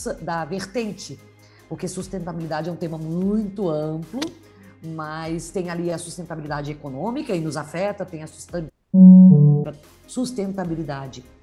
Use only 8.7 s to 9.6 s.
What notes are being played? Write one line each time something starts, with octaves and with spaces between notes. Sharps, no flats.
F#3
D3